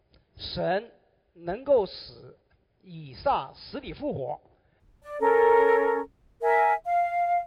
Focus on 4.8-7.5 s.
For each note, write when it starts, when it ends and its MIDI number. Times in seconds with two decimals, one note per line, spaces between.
5.03 5.19 74
5.20 6.00 61
5.20 6.00 69
5.20 6.00 70
6.42 6.72 70
6.42 6.72 76
6.42 6.72 80
6.85 7.40 77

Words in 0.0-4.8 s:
神能够使以撒死里复活，